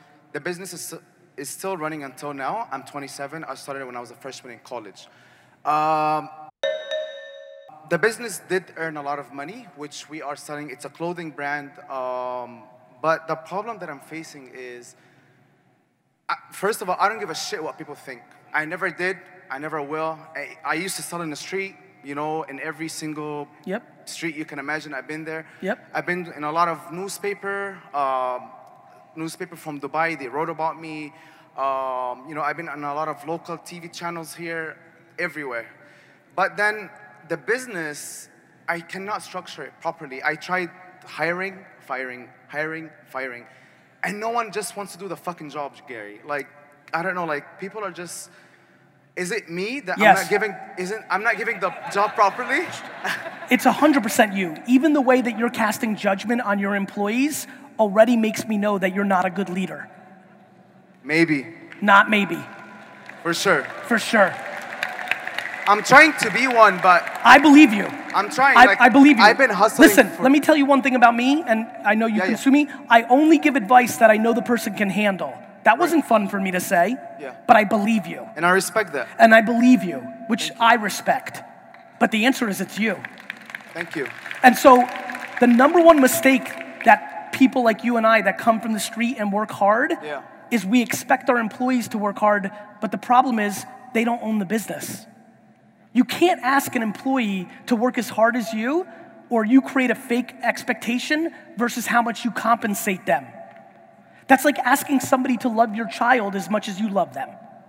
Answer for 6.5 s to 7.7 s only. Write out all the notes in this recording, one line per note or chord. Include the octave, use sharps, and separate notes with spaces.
C#5 D#5
D#5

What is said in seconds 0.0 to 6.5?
the business is, is still running until now. I'm 27. I started when I was a freshman in college. Um,